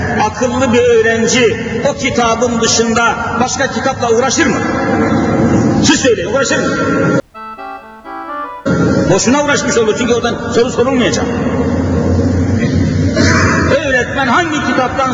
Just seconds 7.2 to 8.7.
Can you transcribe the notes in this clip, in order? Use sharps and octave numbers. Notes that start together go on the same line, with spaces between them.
A3 E5 E6
C#4 G4 E5 E6
A3
C#4 E4 G4 E5
C#4 D4 D5
B4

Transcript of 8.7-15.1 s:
Boşuna uğraşmış olur çünkü oradan soru sorulmayacak. Öğretmen hangi kitaptan